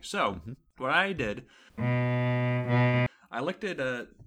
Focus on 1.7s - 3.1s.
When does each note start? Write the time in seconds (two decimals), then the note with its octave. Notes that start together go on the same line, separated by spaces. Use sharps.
1.80 B2
2.68 B2